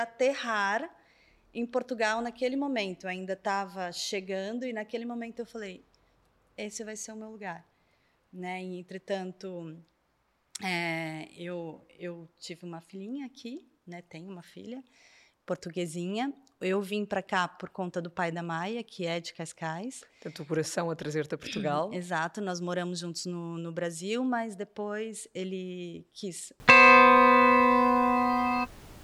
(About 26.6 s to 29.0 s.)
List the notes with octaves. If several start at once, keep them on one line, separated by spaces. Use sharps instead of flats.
B3 C5